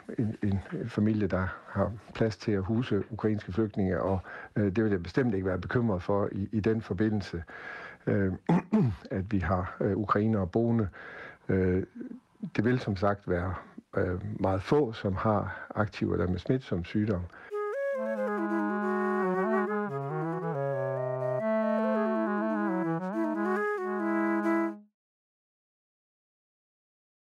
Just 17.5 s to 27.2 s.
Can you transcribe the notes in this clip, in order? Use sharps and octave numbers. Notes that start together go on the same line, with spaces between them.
G#4
C#5
A3 C5
C#5
G#3 C5
G#4
E4
E4
D#4
F#4
F#4
F#3
F#3
A3
G#3
G#3 G#4
C#3 G#4
G#4
D#3 F#4
E3 E4
F#4
E3 A4
C#3 C#5
C3
D#5
D#5
A3 E5
D#5
A4
C5
G#4
F#4
E4
G#3 F#4
A3 E4
D#4
G#3 E4
F#3
E3
F#3
A3 E4
D#4
G#3 E4
F#4
G#4
G#3 F#4
E4
E4